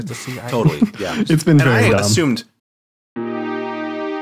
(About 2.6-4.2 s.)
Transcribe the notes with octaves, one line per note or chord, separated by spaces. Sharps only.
A#2 D#4 G4